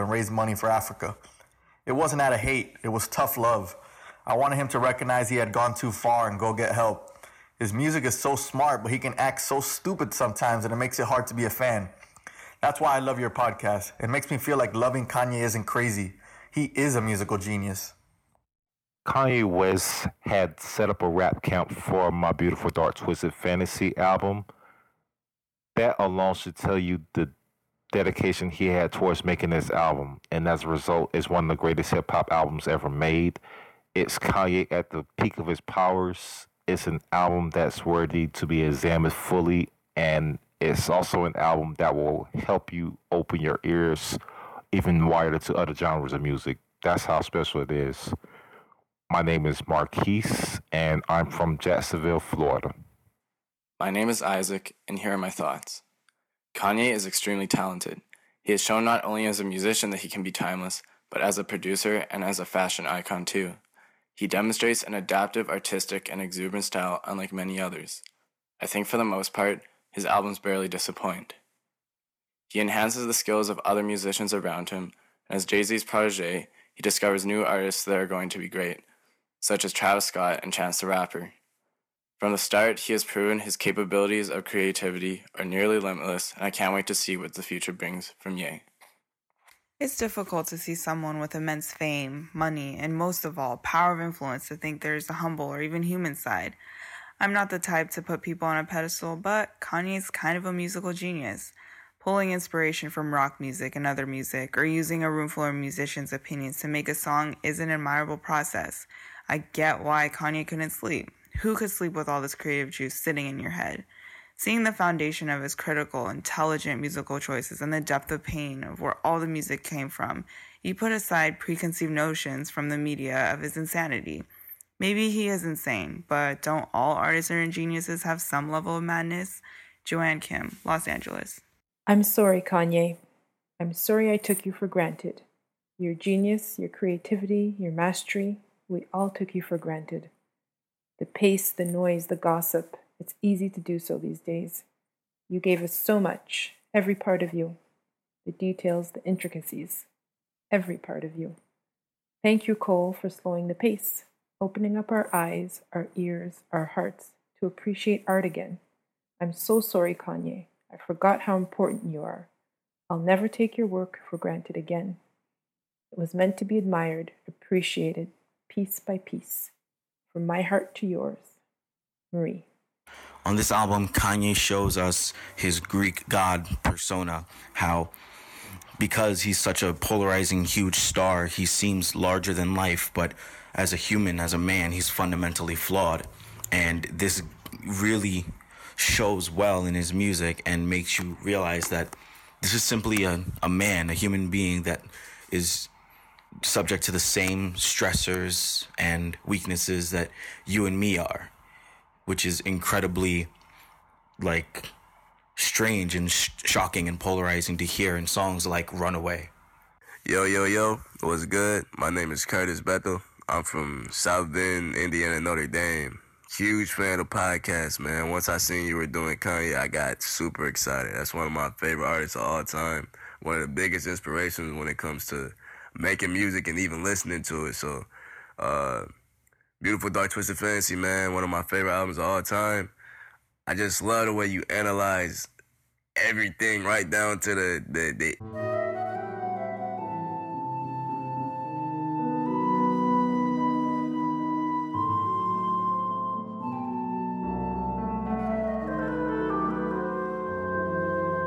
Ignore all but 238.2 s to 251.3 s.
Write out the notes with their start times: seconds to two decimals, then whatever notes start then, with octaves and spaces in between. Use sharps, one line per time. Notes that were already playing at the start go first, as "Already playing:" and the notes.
Already playing: A2
238.34 D#5
238.40 F#4
238.53 E5
238.68 F#4
238.74 F#5
238.86 F#5
238.95 G3 G5
239.16 F#5
239.23 C4
239.37 E5
239.51 C4
239.57 F#5
239.78 E3 A5
240.06 E3
240.33 C3
240.61 C3
240.89 C3
241.17 C3
241.44 D#3
241.71 D#3
241.99 B3
242.26 F#3 B5
242.54 B3
242.82 B3
243.09 D#3
243.37 D#4
243.65 D#4
243.91 D#3
244.19 D#4
244.48 D#4
244.74 A2 C6
245.03 F#3
245.30 A3
245.58 C4
245.85 A3
246.13 A3
246.40 B2 A5
246.53 G5
246.65 F#3 A5
246.96 F#3
247.23 C2
247.51 C2
247.78 A3
248.06 A3 F#5
248.18 F#5
248.27 E5
248.33 A3
248.48 D#5
248.59 D#3 D#5
248.68 C5
248.79 A4
248.88 D#4 B4
249.09 A4
249.16 F#3
249.30 G4
249.44 A3
249.51 B4
249.71 F#4 C5
249.99 F#4
250.26 F#2
250.55 E3
250.82 E3
251.09 E3